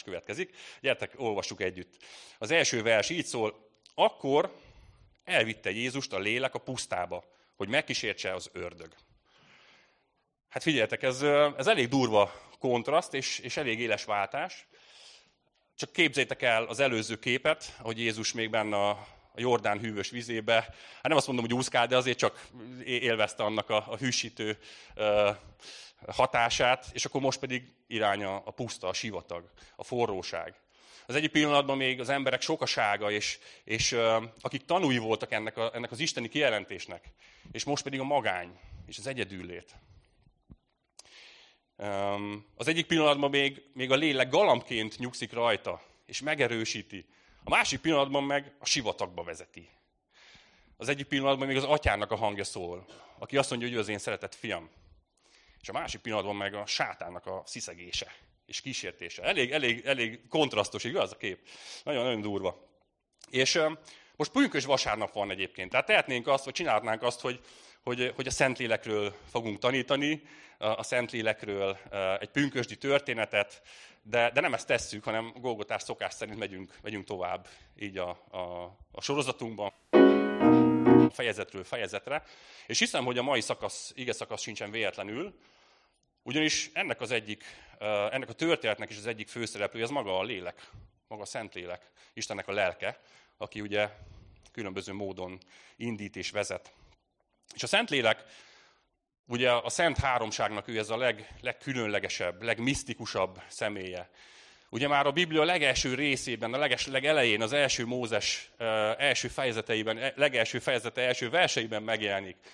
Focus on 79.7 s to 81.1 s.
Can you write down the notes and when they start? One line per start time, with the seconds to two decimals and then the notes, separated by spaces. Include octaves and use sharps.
79.93 G#3 C#4 F#4 B4 D#5
80.40 B2 A#3 D#4
80.86 B2 A#3 D#4 F#4